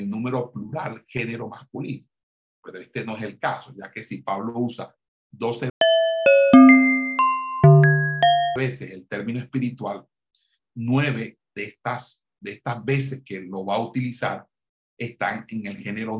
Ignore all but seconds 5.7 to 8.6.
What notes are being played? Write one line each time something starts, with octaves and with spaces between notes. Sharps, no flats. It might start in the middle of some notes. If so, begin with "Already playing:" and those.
E5
C#5
C4
C7
C6
D3
G#6
F5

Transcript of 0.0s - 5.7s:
el número plural género masculino, pero este no es el caso, ya que si Pablo usa 12